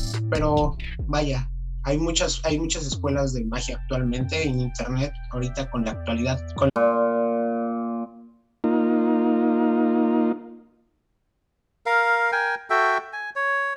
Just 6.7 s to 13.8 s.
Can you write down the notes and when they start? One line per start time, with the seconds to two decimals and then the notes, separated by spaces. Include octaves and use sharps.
6.76 A#2
8.64 A#3 D#4 F4
11.86 A#4 F5
12.32 A#4 G5 G#5
12.70 F#4 A4 E5 G5
13.13 G#5
13.36 C#5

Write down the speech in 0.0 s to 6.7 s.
Pero vaya hay muchas hay muchas escuelas de magia actualmente en internet ahorita con la actualidad con